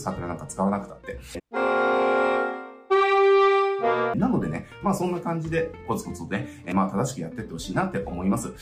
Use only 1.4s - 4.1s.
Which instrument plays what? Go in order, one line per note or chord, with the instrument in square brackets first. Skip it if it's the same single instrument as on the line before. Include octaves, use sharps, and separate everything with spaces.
[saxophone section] A#3 C4 D4 F#4 G#4 A#4
G4
B2 A#3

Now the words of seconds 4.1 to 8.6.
なのでね、まあそんな感じでコツコツとね、まあ正しくやってってほしいなって思います。